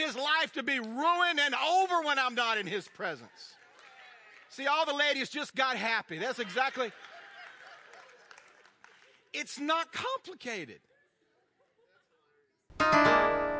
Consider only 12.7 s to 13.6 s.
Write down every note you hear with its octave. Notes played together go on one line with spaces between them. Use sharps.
D#4 F4
D4 E4
G#3 A#3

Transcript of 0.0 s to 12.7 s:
his life to be ruined and over when I'm not in his presence. See, all the ladies just got happy. That's exactly. It's not complicated.